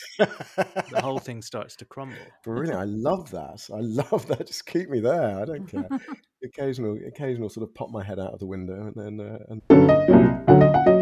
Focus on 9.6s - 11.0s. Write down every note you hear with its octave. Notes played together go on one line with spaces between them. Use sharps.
G1 F#2 D3 F#3 A4
D#5
C2 A#2 F#3
D2 D3 F#3 F#5
D#5
F#5
F#3 D#5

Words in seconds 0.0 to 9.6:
the whole thing starts to crumble. Brilliant! I love that. I love that. Just keep me there. I don't care. occasional, occasional sort of pop my head out of the window and then uh, and